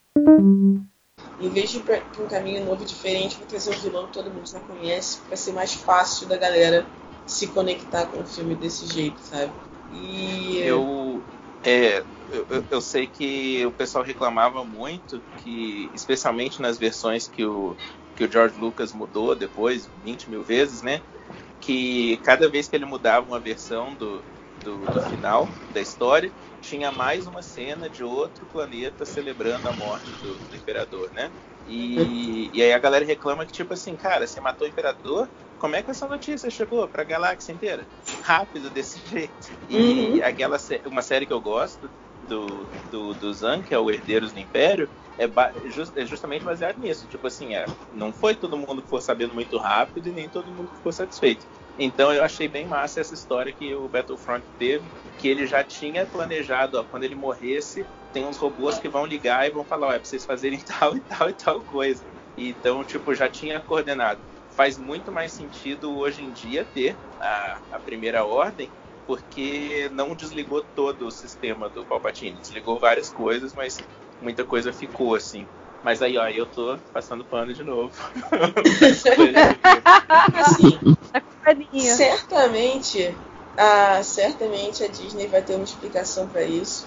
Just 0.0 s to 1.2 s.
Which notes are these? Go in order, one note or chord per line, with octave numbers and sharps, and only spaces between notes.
D4
D#4
G3